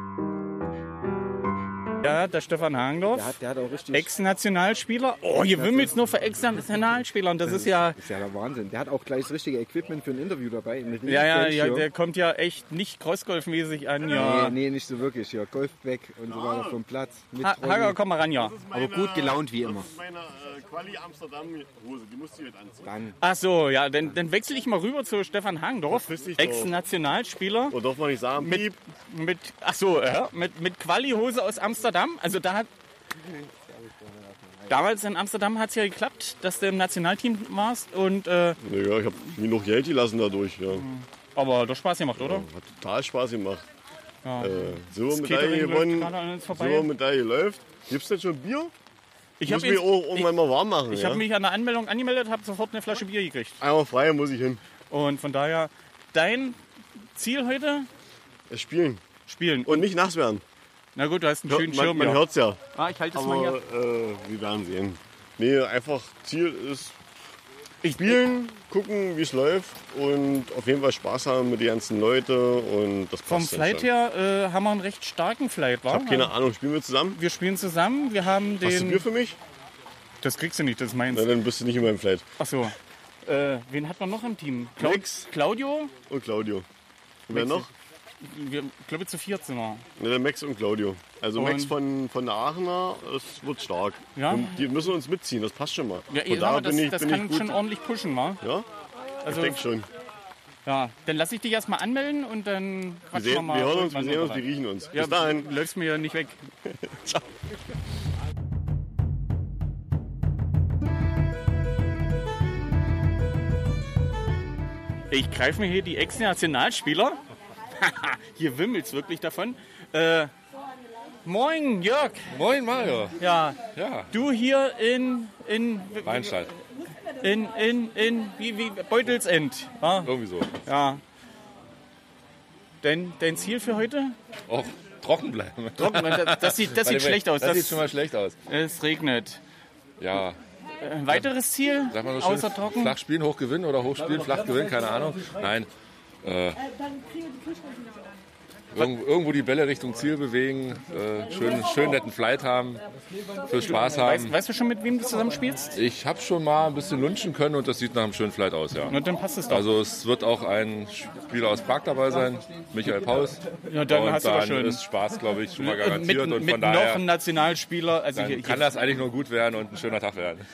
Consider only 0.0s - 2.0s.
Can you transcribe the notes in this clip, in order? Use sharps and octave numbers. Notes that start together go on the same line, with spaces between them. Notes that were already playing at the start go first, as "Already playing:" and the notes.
Already playing: G2 C6
D#3 G3
E2
B2 G3
G2 C6
A3